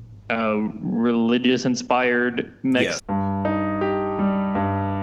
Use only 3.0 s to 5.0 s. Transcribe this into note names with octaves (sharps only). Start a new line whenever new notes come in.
G2
D#4
G4
G3
G2